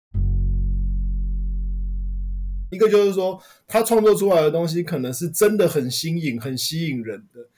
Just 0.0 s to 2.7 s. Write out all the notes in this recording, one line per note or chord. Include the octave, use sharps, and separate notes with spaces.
F#1 F#3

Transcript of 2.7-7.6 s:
一个就是说，他创作出来的东西可能是真的很新颖、很吸引人的，